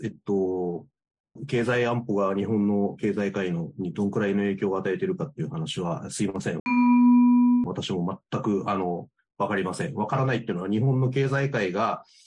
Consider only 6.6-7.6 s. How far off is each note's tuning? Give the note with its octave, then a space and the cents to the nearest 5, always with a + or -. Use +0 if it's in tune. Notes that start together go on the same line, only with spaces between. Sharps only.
B3 -15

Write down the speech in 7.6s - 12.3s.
私も全く、あの、わかりません。わからないっていうのは、日本の経済界が